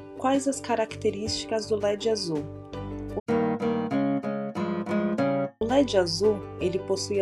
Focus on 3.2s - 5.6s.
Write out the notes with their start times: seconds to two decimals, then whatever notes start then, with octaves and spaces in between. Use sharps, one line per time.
3.28 G2 D#3 A#3
3.60 G2 D#3 A#3
3.91 C#3 G#3 C#4
4.23 C#3 G#3 C#4
4.55 G2 F3 G#3
4.86 G2 F3 G#3
5.18 C#3 G3 C#4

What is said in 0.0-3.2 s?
Quais as características do LED azul? O